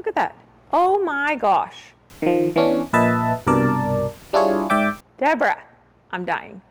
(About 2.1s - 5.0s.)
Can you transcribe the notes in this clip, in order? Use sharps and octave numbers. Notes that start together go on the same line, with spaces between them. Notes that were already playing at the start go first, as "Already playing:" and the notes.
D#3 F3
E3 B3 C#4 D4
A#1 A#2 B4 D#5 E5 A5
C2 G2 B2 A#4 D5 A5
G3 D4 E4 F4 G#4 C#5
G#2 D5 E5 G5 D6